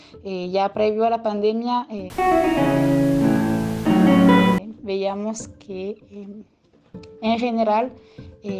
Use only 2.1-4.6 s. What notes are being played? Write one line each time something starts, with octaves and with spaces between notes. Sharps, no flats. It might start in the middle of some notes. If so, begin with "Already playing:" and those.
F#4
E4
D#4
C#3 E3 C#4
A2 E3
A2 F#3 D#4
C#4
B4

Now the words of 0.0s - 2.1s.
ya previo a la pandemia